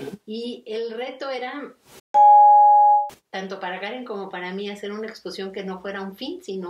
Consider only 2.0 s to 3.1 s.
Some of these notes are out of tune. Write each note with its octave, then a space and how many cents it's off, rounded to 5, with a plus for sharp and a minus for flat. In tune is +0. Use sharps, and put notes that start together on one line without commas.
D5 -20 G#5 +0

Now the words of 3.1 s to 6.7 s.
tanto para Karen como para mí, hacer una exposición que no fuera un fin, sino